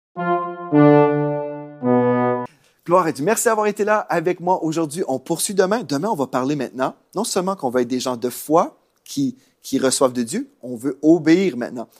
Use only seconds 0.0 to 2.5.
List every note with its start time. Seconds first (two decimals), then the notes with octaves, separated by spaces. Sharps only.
0.18 F3 F4
0.73 D3 D4
1.84 B2 B3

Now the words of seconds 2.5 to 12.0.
Gloire à Dieu. Merci d'avoir été là avec moi aujourd'hui. On poursuit demain. Demain, on va parler maintenant, non seulement qu'on va être des gens de foi qui qui reçoivent de Dieu, on veut obéir maintenant.